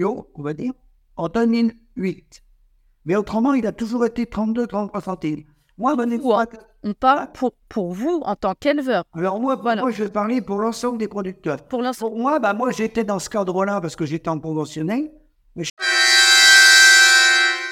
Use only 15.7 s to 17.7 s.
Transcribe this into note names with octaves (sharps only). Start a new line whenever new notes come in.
F4 F#4 C5 E5 G5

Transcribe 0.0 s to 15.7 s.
haut, on va dire, en 2008. Mais autrement, il a toujours été 32-33 centimes. Moi, on parle pour, pour vous en tant qu'éleveur. Alors moi, moi, je vais parler pour l'ensemble des producteurs. Pour, pour moi, bah, moi j'étais dans ce cadre-là parce que j'étais en conventionnel. Je